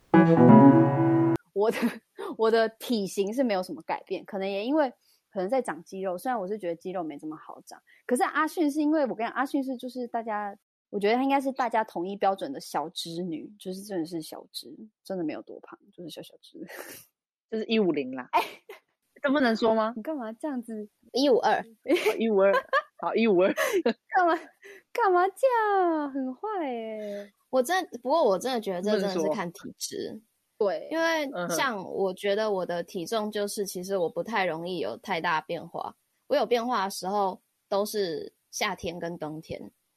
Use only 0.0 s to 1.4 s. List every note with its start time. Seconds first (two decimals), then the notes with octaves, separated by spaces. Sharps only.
0.14 E3 F#3
0.26 E3
0.37 B2 E3
0.49 C#3 A3
0.60 C#4
0.72 E4
0.96 E4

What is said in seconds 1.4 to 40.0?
我的我的体型是没有什么改变，可能也因为可能在长肌肉，虽然我是觉得肌肉没这么好长，可是阿勋是因为我跟你讲，阿勋是就是大家。我觉得她应该是大家统一标准的小直女，就是真的是小直，真的没有多胖，就是小小直，就是一五零啦。哎，这不能说吗？你干嘛这样子？一五二，一五二，好，一五二，干嘛干嘛这样？很坏耶！我真的，不过我真的觉得这真的是看体质，对，因为像我觉得我的体重就是，其实我不太容易有太大变化，我有变化的时候都是夏天跟冬天。